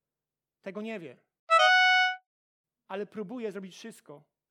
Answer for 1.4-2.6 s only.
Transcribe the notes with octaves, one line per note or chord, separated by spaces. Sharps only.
E5
D#5 F#5